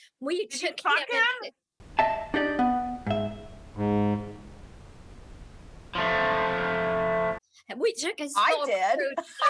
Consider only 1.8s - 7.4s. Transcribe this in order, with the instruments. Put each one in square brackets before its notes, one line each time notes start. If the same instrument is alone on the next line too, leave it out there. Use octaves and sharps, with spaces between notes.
[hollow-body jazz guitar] D#5 E5 A5
D4 D#4 G4 D5
B3
G#2 E5
[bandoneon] G#2
[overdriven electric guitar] F3 A3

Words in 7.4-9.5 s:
Into- we took his I did. crew to